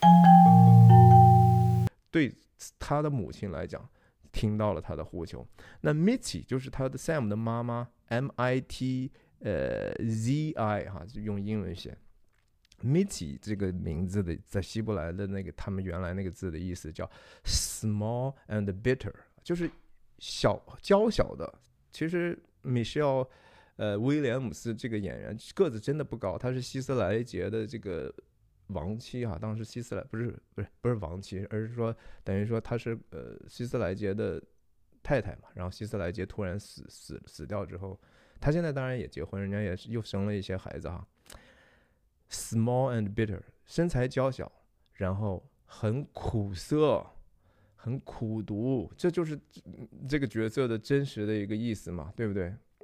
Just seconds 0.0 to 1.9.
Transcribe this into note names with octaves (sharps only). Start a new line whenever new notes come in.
F3 G#5
F3 G5
A#2
A#2
F#2 G5
G5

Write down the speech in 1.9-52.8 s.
对他的母亲来讲，听到了他的呼求。那 Mitty 就是他的 Sam 的妈妈，M I T。呃，Z I 哈，就用英文写，Mitty 这个名字的，在希伯来的那个他们原来那个字的意思叫 small and bitter，就是小娇小的。其实 Michelle 呃威廉姆斯这个演员个子真的不高，他是希斯莱杰的这个亡妻哈，当时希斯莱不是不是不是亡妻，而是说等于说他是呃希斯莱杰的太太嘛，然后希斯莱杰突然死死死掉之后。他现在当然也结婚，人家也是又生了一些孩子哈。Small and bitter，身材娇小，然后很苦涩，很苦读，这就是这个角色的真实的一个意思嘛，对不对？